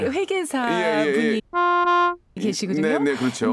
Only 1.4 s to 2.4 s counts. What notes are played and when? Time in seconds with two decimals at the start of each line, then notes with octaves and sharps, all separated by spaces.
1.54 F4
1.86 F4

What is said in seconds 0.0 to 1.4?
우리 회계사 예, 예, 분이 예.